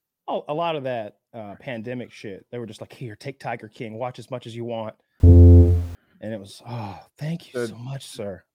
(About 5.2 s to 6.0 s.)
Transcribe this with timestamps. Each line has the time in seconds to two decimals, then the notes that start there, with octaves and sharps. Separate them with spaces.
5.23 F2